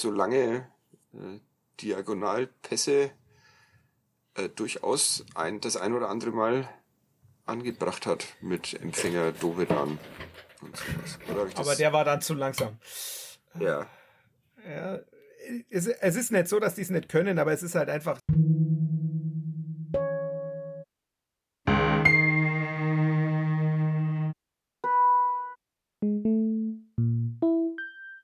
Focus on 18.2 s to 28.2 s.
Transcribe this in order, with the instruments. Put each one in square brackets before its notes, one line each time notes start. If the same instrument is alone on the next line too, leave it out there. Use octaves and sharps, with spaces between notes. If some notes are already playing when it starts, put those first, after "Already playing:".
[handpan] D#3 E3
C#5
[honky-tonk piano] C#2 [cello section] D#3
[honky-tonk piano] C7
[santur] B4
[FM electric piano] G#3
A3
A#2
E4
G6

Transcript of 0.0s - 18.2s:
so lange äh, Diagonalpässe äh, durchaus ein, das ein oder andere Mal angebracht hat mit Empfänger Dovedan und sowas. Aber der war dann zu langsam. Ja. Ja, es, es ist nicht so, dass die es nicht können, aber es ist halt einfach